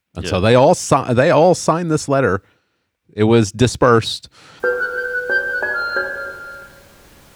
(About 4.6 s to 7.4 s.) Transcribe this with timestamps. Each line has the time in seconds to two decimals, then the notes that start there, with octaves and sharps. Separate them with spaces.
4.63 B4 G6
4.80 F#6
4.96 G6
5.13 F#6
5.30 C#5 G6
5.52 F#6
5.63 D5
5.74 F6
5.96 C#5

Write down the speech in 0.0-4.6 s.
And so they all si- they all signed this letter. It was dispersed